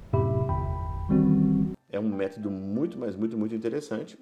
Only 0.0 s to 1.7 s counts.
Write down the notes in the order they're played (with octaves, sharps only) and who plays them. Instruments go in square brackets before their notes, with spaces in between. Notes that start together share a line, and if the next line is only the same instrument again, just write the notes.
[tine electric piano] F#2 A2 C3 G4 E5 B5
G1 E2 G5 B5
D#3 E3 G3 C4 C#4 F#4